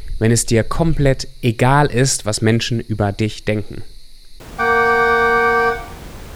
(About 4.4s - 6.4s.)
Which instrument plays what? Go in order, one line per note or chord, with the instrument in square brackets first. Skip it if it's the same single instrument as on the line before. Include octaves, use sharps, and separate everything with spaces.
[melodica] A#3 F#5 G5 D6